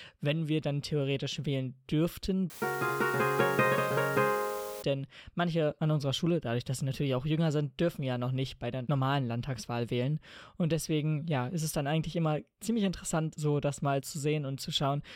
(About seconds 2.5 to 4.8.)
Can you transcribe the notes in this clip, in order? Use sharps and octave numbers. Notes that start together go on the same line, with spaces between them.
C#3 F#4 A#4
F4 G#4
C#3
F#4 A#4
C#3
G#4 C5
F#3 A#4 C#5
C5 D#5
C#3
C#5
C5 D#5
C#3
A#4 C#5
G#3 G#4 C5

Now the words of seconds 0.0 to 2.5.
wenn wir dann theoretisch wählen dürften.